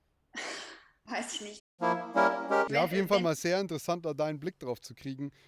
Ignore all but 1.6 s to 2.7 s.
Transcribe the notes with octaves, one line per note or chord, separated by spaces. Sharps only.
F3 A#3 E4
G3 A#3 C#4 E4 A#4
G#3 C#4 G4 A#4